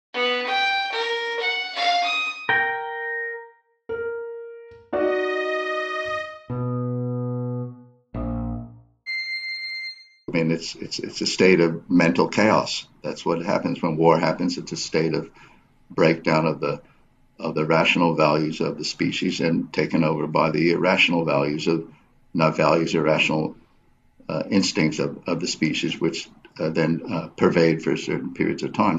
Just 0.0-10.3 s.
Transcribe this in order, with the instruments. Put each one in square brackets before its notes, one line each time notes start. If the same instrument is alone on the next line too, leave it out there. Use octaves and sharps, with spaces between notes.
[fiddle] B3
G5
A#4
F#5
F5
D#6
[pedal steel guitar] A#4 G5
[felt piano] A#4
[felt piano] D#4 F#4 D5 [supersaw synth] D#5
[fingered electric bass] B2
A#1
[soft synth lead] C7